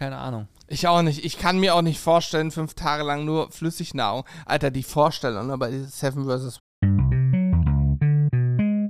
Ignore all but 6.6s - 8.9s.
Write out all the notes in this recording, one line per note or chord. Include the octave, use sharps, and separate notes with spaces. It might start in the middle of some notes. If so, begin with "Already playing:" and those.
G2
C2
C3
F#3
E2
C#2
D3
B2
G#3